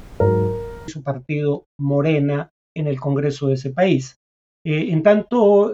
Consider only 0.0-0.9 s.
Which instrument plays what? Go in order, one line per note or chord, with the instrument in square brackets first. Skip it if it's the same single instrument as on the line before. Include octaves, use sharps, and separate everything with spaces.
[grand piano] G#2 F#3 A#4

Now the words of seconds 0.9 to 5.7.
su partido Morena en el Congreso de ese país. Eh, en tanto